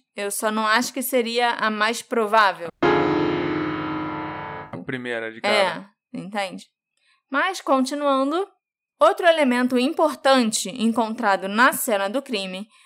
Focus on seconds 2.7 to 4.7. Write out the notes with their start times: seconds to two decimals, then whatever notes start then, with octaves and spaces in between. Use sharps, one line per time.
2.83 G#1 F2 D3 D#4 F4 G#4